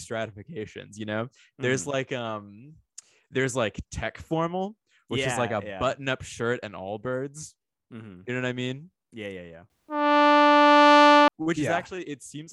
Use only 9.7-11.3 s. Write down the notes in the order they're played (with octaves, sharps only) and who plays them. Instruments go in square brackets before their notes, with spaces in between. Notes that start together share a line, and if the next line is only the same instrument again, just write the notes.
[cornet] D4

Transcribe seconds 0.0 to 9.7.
stratifications, you know? There's Mm-hmm. like um there's like tech formal, which is like a yeah. button-up shirt and Allbirds. Mm-hmm. You know what I mean? Yeah, yeah, yeah.